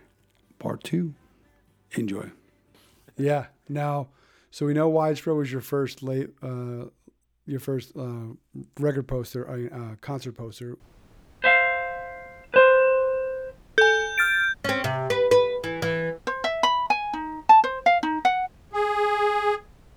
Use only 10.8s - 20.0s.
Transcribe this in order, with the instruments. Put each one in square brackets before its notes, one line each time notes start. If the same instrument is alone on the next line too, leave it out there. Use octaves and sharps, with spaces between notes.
[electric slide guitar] C5 E5 F5
B4 C5
[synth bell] A4 G#5 [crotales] G6
[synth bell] F6 A6 D7
[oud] C4 C#4
C3
B4
B4
E3
E3
[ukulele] C5
E5
B5
G#5
D#4
A5
C5
F5
D#4
F#5
[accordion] G#4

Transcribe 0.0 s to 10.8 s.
Part two. Enjoy. Yeah. Now, so we know Widespread was your first late, uh, your first uh, record poster, uh, concert poster.